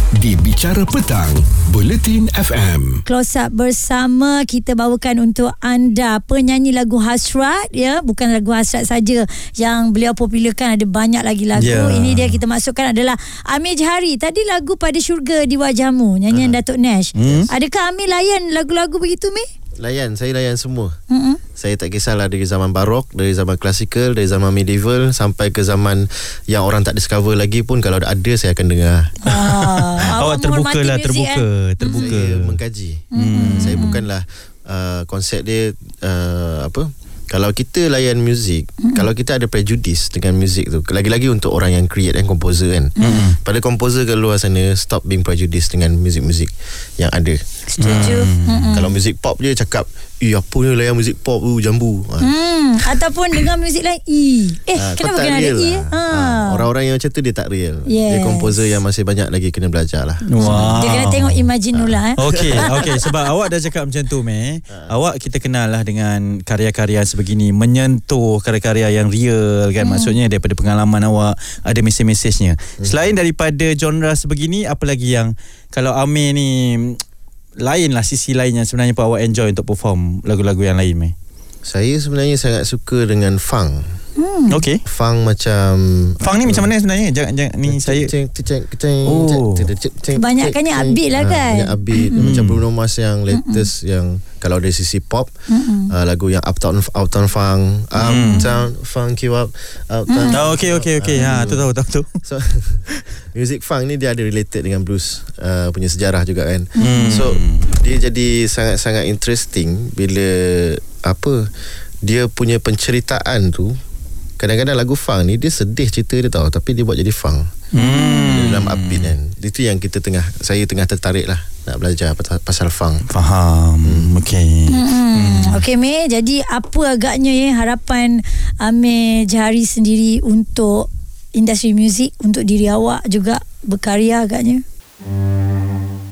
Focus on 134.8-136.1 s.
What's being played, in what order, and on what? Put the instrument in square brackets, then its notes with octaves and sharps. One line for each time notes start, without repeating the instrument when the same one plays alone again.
[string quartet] G2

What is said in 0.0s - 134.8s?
di Bicara Petang, Buletin FM. Close up bersama kita bawakan untuk anda penyanyi lagu Hasrat ya bukan lagu Hasrat saja yang beliau popularkan ada banyak lagi lagu Ya. ini dia kita masukkan adalah Amir Jahari tadi lagu pada syurga di wajahmu nyanyian Datuk Nash Hmm. adakah Amir layan lagu-lagu begitu Mi? Layan Saya layan semua Mm-mm. Saya tak kisahlah Dari zaman barok Dari zaman klasikal Dari zaman medieval Sampai ke zaman Yang orang tak discover lagi pun Kalau ada Saya akan dengar Ah, awak terbuka lah terbuka eh? terbuka. Saya mengkaji hmm. Saya bukanlah uh, Konsep dia uh, Apa kalau kita layan muzik mm-hmm. Kalau kita ada prejudice Dengan muzik tu Lagi-lagi untuk orang yang create Dan composer kan mm-hmm. Pada composer ke luar sana Stop being prejudice Dengan muzik-muzik Yang ada setuju hmm. Kalau muzik pop je cakap Eh apa ni layan muzik pop tu Jambu ha. Hmm, ataupun dengan muzik lain. Eh, kau kenapa kena ada E? lah. Ha. Ah, Orang-orang yang macam tu Dia tak real Dia Yes. composer yang masih banyak lagi Kena belajar lah Wow. Dia kena tengok Imagine-ula eh. Okey, okey sebab awak dah cakap macam tu meh. Awak kita kenal lah dengan karya-karya sebegini menyentuh karya-karya yang real kan. Maksudnya daripada pengalaman awak ada mesej-mesejnya. Selain daripada genre sebegini apa lagi yang kalau Amir ni lain lah sisi lain yang sebenarnya pun awak enjoy untuk perform lagu-lagu yang lain meh. Saya sebenarnya sangat suka dengan funk Hmm. Okey. Funk macam Fang ni macam mana sebenarnya? Jangan jangan ni saya Oh. Kebanyakannya upbeat lah kan? Banyak upbeat Macam Bruno Mars yang latest Yang kalau dari sisi pop uh, Lagu yang Uptown Uptown Funk Uptown Funk you up Uptown Oh, okey okey okey. Ha tu tahu tahu tu. So Music funk ni dia ada related dengan blues uh, Punya sejarah juga kan Hmm. So Dia jadi sangat-sangat interesting Bila Apa Dia punya penceritaan tu Kadang-kadang lagu funk ni Dia sedih cerita dia tau Tapi dia buat jadi funk Hmm. Dalam upbeat kan Itu yang kita tengah Saya tengah tertarik lah Nak belajar pasal, pasal funk Faham. Okey. Hmm. Okey Mei, jadi apa agaknya ya harapan Amir Jahari sendiri untuk industri muzik untuk diri awak juga berkarya agaknya?